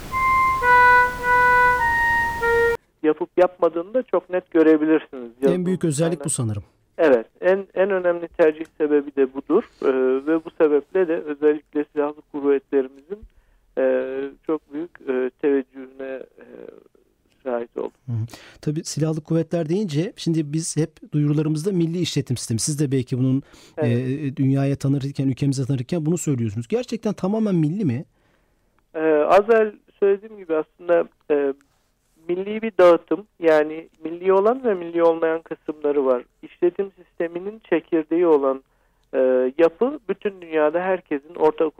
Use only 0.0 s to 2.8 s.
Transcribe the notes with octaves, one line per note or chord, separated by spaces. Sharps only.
C6
B4
B4
A#5
A#4